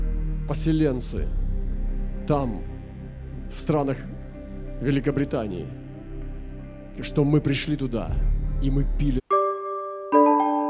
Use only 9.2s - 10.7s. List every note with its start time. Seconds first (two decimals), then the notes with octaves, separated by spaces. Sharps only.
9.31 G4 D5 D6
10.12 D4 A4 D5 B5
10.26 A5
10.40 G5